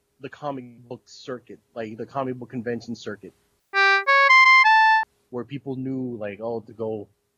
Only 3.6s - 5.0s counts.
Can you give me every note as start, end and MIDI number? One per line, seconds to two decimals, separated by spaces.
3.75 3.97 67
4.07 4.25 73
4.29 4.45 84
4.45 4.63 84
4.64 5.00 81